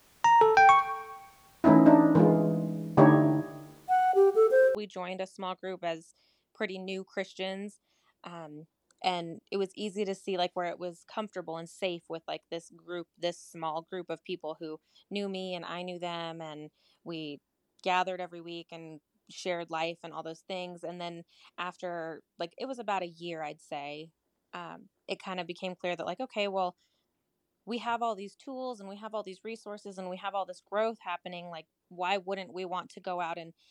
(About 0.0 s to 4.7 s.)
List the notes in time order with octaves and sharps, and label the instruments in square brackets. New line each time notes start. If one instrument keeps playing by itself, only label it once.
[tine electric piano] A#5
A4
G5
C#6
[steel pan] E3 A3 C#4 D#4 E4
D4 D#4
E3 G#3 F4
D3 A3 D#4 E4 G4 C#5
[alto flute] F#5
G4
A4
C5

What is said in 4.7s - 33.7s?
We joined a small group as pretty new Christians. Um, and it was easy to see like where it was comfortable and safe with like this group this small group of people who knew me and i knew them and we gathered every week and shared life and all those things and then after like it was about a year i'd say um, it kind of became clear that like okay well we have all these tools and we have all these resources and we have all this growth happening like why wouldn't we want to go out and